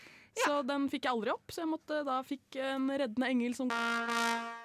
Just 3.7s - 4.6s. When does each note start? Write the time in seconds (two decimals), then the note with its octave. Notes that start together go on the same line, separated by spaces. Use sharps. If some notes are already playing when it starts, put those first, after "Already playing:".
Already playing: A#3
4.07 A#3